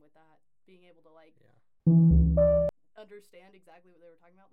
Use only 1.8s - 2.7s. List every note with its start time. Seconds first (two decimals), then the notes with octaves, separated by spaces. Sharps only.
1.86 E3
2.10 C#2
2.37 D5